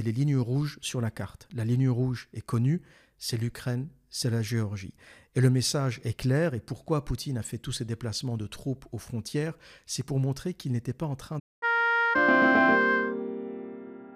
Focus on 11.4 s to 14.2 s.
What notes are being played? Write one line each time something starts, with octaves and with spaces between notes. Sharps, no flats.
A#4
D4 F4 C5
C4 E4
C4 E4
C4 E4
G3 A#3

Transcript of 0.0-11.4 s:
les lignes rouges sur la carte. La ligne rouge est connue, c'est l'Ukraine c'est la Géorgie. Et le message est clair, et pourquoi Poutine a fait tous ces déplacements de troupes aux frontières, c'est pour montrer qu'il n'était pas en train